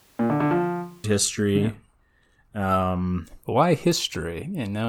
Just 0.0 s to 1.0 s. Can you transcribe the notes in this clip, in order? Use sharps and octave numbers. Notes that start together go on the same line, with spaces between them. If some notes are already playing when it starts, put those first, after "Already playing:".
A#2
D3
D3
F3